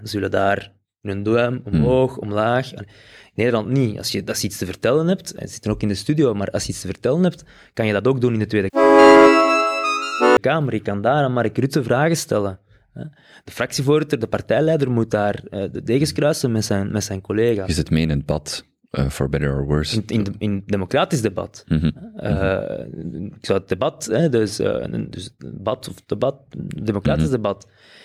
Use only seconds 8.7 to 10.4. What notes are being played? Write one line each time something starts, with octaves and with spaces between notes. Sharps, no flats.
C#4 E4 G#4
F6
E6
E6
E6
D#6
F6
E6
B3 D4 F#4 A4 F6